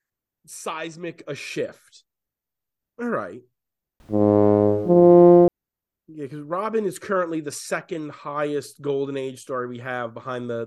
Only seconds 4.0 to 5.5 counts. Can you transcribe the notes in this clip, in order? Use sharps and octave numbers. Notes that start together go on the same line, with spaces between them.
G#2
F3